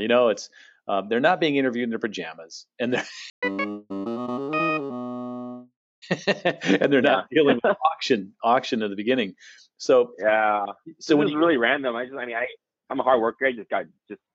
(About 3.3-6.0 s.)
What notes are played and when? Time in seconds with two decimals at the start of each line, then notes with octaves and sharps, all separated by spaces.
3.43 G2 B4
3.58 G#2 C#5
3.90 G2
4.06 A#2
4.17 B2
4.28 B2
4.38 C#3
4.49 D#3 D#5
4.59 E3
4.70 D#3
4.80 C#3
4.90 B2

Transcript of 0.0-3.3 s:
You know, it's um, they're not being interviewed in their pajamas, and they're